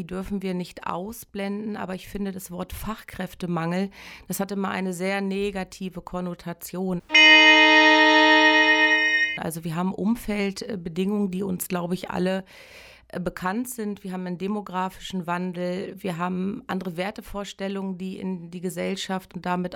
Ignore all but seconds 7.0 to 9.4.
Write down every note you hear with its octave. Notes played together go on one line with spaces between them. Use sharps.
D#4 A4 A#6 C7 D#7 F#7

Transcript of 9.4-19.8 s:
Also wir haben Umfeldbedingungen, die uns, glaube ich, alle bekannt sind. Wir haben einen demografischen Wandel, wir haben andere Wertevorstellungen, die in die Gesellschaft und damit